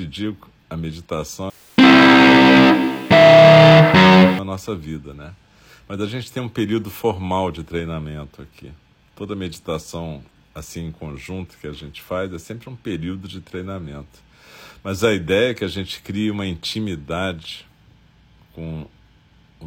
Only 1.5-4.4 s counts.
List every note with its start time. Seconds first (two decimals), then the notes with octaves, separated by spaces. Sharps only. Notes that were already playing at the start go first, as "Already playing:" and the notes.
1.79 C4 E4
3.11 D#3 E5
3.94 F#2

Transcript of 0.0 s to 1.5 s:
digo, a meditação